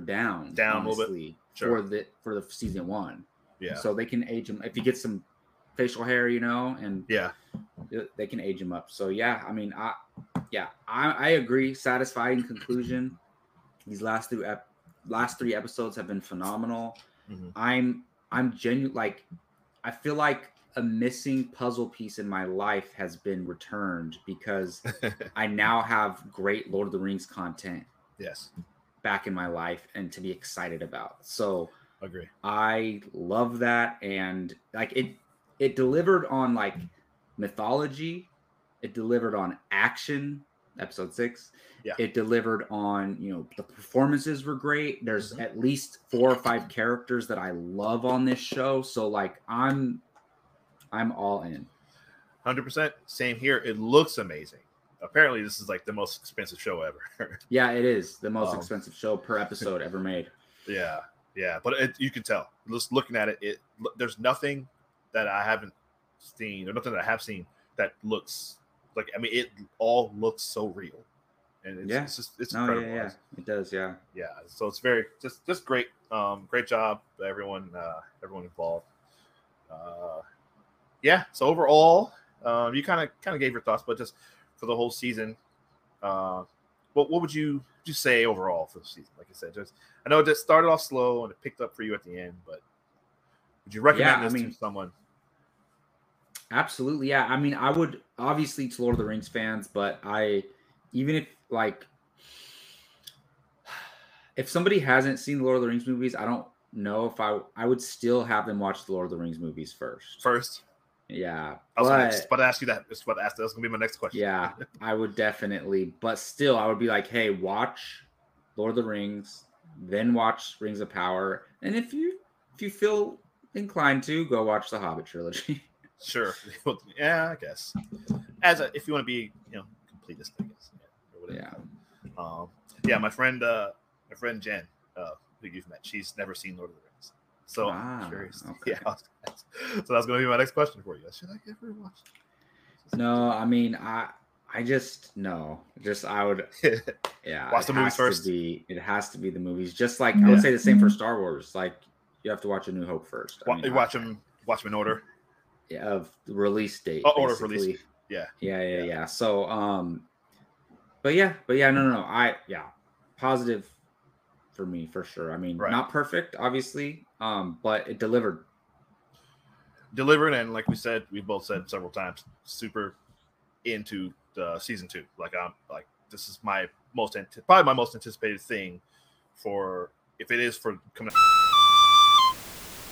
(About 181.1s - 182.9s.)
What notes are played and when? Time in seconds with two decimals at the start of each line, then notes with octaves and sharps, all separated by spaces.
181.15 E6
181.52 D6
182.18 C6